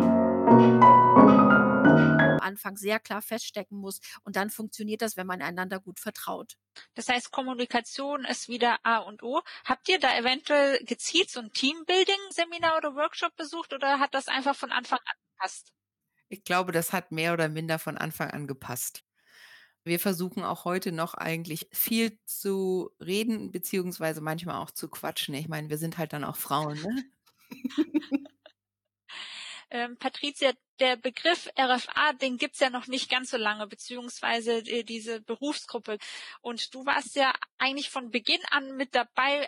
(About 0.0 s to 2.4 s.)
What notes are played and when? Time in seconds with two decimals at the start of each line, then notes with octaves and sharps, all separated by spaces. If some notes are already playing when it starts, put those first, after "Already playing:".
Already playing: F#2 F3 A#3
0.47 B2 A#3
0.82 B5
1.16 F2 C#3 G#3 B3 C#6
1.27 D#6
1.38 D#6
1.50 F6
1.84 F#2 D#3 A#3 F#6
2.19 G#6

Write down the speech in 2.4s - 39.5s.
Anfang sehr klar feststecken muss. Und dann funktioniert das, wenn man einander gut vertraut. Das heißt, Kommunikation ist wieder A und O. Habt ihr da eventuell gezielt so ein Teambuilding-Seminar oder Workshop besucht oder hat das einfach von Anfang an gepasst? Ich glaube, das hat mehr oder minder von Anfang an gepasst. Wir versuchen auch heute noch eigentlich viel zu reden, beziehungsweise manchmal auch zu quatschen. Ich meine, wir sind halt dann auch Frauen, ne? ähm, Patricia, der Begriff RFA, den gibt's ja noch nicht ganz so lange, beziehungsweise diese Berufsgruppe. Und du warst ja eigentlich von Beginn an mit dabei,